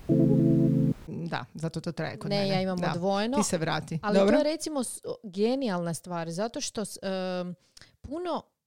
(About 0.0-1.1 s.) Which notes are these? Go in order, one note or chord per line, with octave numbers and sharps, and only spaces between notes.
C#3 E3 A3 C4 E4
E4
G#4
E4